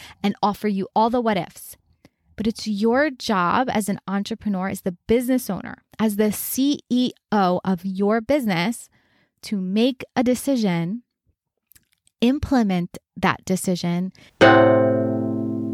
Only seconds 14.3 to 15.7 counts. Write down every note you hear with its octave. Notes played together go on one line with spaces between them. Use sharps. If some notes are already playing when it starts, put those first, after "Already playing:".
A2 C3 C4 F#5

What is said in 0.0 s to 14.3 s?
and offer you all the what ifs. But it's your job as an entrepreneur, as the business owner, as the CEO of your business to make a decision, implement that decision,